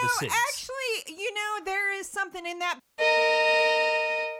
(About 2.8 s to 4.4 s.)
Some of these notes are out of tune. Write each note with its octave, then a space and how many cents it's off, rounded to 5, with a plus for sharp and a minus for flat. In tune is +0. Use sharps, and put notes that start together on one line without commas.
A#4 -15 D#5 -5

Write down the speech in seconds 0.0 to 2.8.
know, since. actually, you know, there is something in that.